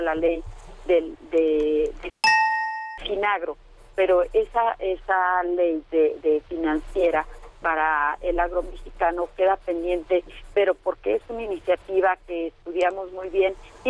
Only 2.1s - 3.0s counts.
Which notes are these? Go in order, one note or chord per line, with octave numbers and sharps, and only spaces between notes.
A5 A#6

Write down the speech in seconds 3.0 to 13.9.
Finagro, pero esa esa ley de, de financiera para el agro mexicano queda pendiente, pero porque es una iniciativa que estudiamos muy bien y